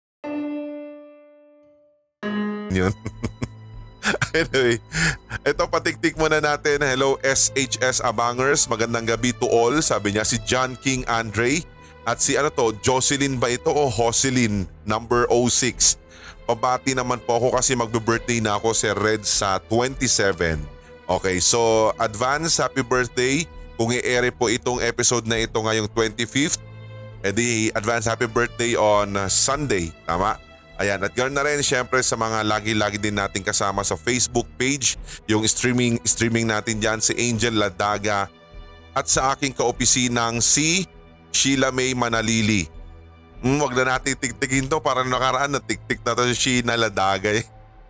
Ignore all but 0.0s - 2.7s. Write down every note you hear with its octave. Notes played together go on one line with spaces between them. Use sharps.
D4
G#3